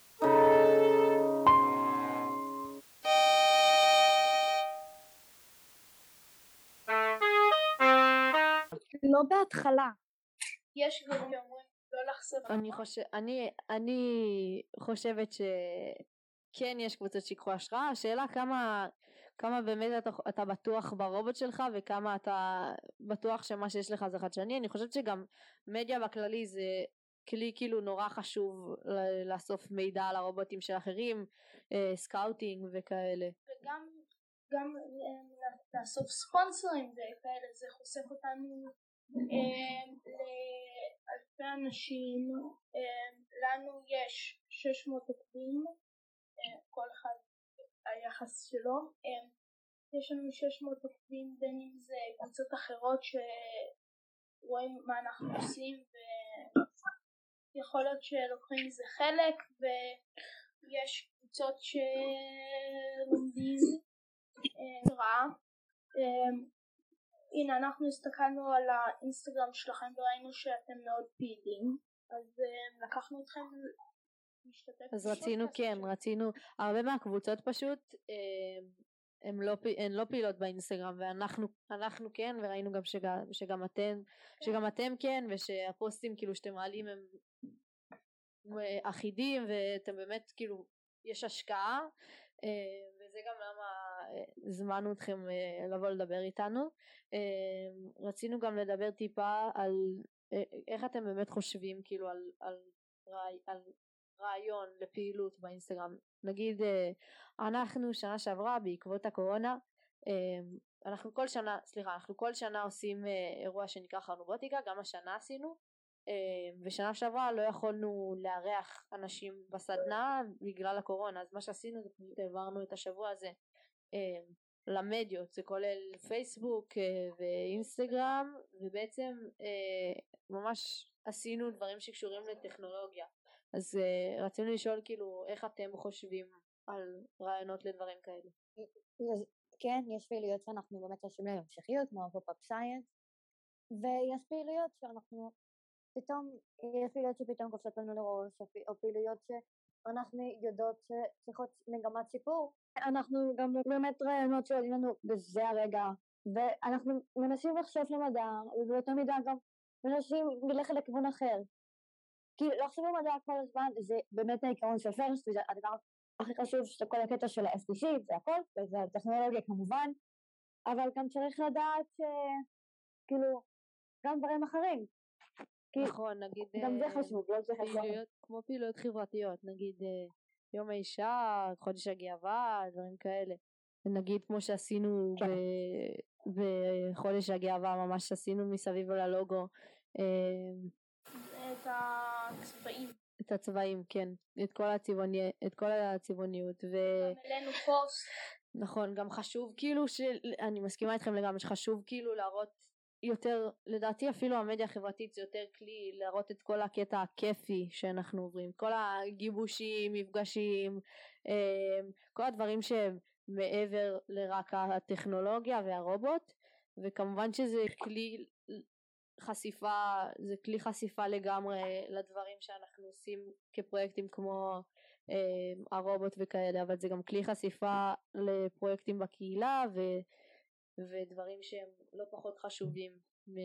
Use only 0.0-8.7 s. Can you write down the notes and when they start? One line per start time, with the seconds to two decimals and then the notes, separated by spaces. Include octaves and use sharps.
0.22 C#3 D#4 A4
1.47 G#2 B2 C6
3.06 D#5 G5
6.88 A3
7.21 G#4
7.51 D#5
7.80 C4
8.32 D#4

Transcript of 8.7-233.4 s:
לא בהתחלה. יש גם שאומרים לא לחשוף. אני, חושב, אני, אני חושבת ש... כן יש קבוצות שיקחו השראה, השאלה כמה, כמה באמת אתה, אתה בטוח ברובוט שלך וכמה אתה בטוח שמה שיש לך זה חדשני, אני חושבת שגם מדיה בכללי זה כלי כאילו נורא חשוב לאסוף מידע על הרובוטים של אחרים, אה, scouting וכאלה. וגם גם אה, לאסוף ספונסרים וכאלה זה חושף אותנו לאלפי אנשים, לנו יש 600 עוקבים כל אחד היחס שלו. יש לנו 600 עוקבים בין אם זה קבוצות אחרות שרואים מה אנחנו עושים ויכול להיות שלוקחים מזה חלק ויש קבוצות שלומדים רע. הנה אנחנו הסתכלנו על האינסטגרם שלכם וראינו שאתם מאוד פעילים אז אמ, לקחנו אתכם אז רצינו כן רצינו הרבה מהקבוצות פשוט הן לא, הן לא פעילות באינסטגרם ואנחנו אנחנו כן וראינו גם שגם, שגם אתם שגם אתם כן ושהפוסטים כאילו שאתם מעלים הם אחידים ואתם באמת כאילו יש השקעה וזה גם למה הזמנו אתכם לבוא לדבר איתנו. רצינו גם לדבר טיפה על איך אתם באמת חושבים כאילו על, על, על רעיון לפעילות באינסטגרם. נגיד אה, אנחנו שנה שעברה בעקבות הקורונה אה, אנחנו כל שנה סליחה אנחנו כל שנה עושים אה, אירוע שנקרא חרנובוטיקה גם השנה עשינו ושנה שעברה לא יכולנו לארח אנשים בסדנה בגלל הקורונה אז מה שעשינו זה פשוט העברנו את השבוע הזה למדיות זה כולל פייסבוק ואינסטגרם ובעצם ממש עשינו דברים שקשורים לטכנולוגיה אז uh, רצינו לשאול כאילו איך אתם חושבים על רעיונות לדברים כאלה. כן, יש פעילויות שאנחנו באמת חושבים להם המשכיות, כמו pop-up science, ויש פעילויות שאנחנו פתאום, יש פעילויות שפתאום קופצות לנו לראש, או פעילויות שאנחנו יודעות שצריכות מגמת שיפור. אנחנו גם באמת רעיונות שעולים לנו בזה הרגע, ואנחנו מנסים לחשוב למדע, ובאותה מידה גם מנסים ללכת לכיוון אחר. כי לחשוב במדע כל הזמן זה באמת העיקרון של פרסט, וזה הדבר הכי חשוב של כל הקטע של ה-SDC, זה הכל, וזה הטכנולוגיה כמובן, אבל גם צריך לדעת שכאילו גם דברים אחרים. נכון, נגיד גם זה אה, חשוב, לא זה חשוב. כמו פעילויות חברתיות, נגיד אה, יום האישה, חודש הגאווה, דברים כאלה. נגיד כמו שעשינו כן. בחודש הגאווה, ממש עשינו מסביב ללוגו. אה, את הצבעים. את הצבעים, כן. את כל, הצבעוני, את כל הצבעוניות. ו... גם אלינו פוסט. נכון, גם חשוב כאילו, ש... אני מסכימה איתכם לגמרי, שחשוב כאילו להראות יותר, לדעתי אפילו המדיה החברתית זה יותר כלי להראות את כל הקטע הכיפי שאנחנו עוברים, כל הגיבושים, מפגשים, אמ, כל הדברים שהם מעבר לרק הטכנולוגיה והרובוט, וכמובן שזה כלי חשיפה, זה כלי חשיפה לגמרי לדברים שאנחנו עושים כפרויקטים כמו אה, הרובוט וכאלה, אבל זה גם כלי חשיפה לפרויקטים בקהילה ו, ודברים שהם לא פחות חשובים